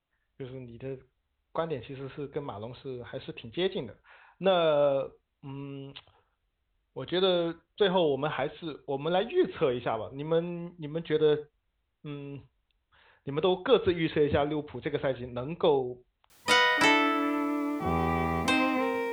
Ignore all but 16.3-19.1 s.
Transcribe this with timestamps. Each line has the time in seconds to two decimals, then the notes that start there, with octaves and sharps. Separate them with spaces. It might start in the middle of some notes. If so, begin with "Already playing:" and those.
16.48 B4 D#5 F5 F#5
16.81 D4 E4 A4
17.15 D4
17.83 E2 G4
18.48 C4 D#4 C5
18.80 A#4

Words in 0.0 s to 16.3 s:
就是你的观点其实是跟马龙是还是挺接近的。那嗯，我觉得最后我们还是我们来预测一下吧。你们你们觉得嗯，你们都各自预测一下利物浦这个赛季能够。